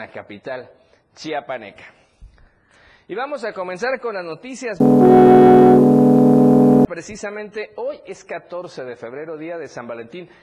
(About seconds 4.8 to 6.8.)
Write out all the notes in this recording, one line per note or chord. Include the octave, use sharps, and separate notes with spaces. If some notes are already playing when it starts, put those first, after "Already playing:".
Already playing: D3 G#3 B3
F#4